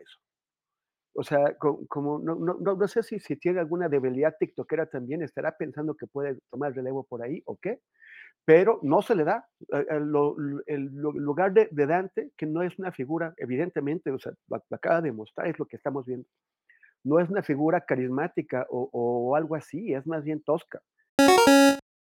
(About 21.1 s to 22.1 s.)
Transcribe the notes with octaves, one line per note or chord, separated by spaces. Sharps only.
C#4
F#4
A#4
C#4